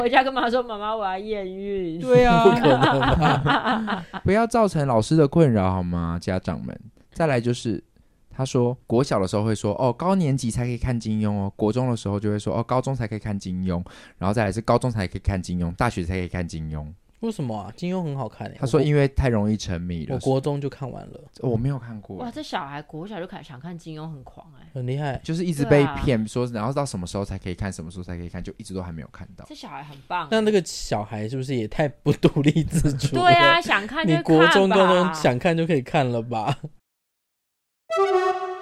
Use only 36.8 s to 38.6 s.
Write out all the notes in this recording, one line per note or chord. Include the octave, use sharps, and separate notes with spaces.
E5
G4
F#5
F#4